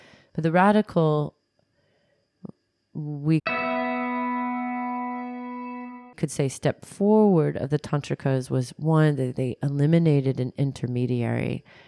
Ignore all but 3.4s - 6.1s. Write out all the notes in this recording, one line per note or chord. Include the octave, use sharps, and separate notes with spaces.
B3 E5